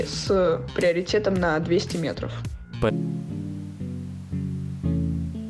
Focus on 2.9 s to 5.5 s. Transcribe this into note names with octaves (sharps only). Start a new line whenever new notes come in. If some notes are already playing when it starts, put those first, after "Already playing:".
Already playing: C3 E3 G#3 C#4 F4
G2 D#3 G3 A#3 D4
F#2 C#3 F#3 B3
F2 C#3 F#3
E2 C3 E3 A3 C#4
A3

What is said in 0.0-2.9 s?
с приоритетом на 200 метров. По